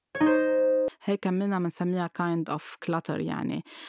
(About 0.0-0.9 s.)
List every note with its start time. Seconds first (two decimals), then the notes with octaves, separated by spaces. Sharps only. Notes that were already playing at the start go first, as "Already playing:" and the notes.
0.15 C#5
0.20 D#4
0.26 C5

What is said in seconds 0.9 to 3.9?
هيك منا بنسميها kind of clutter يعني.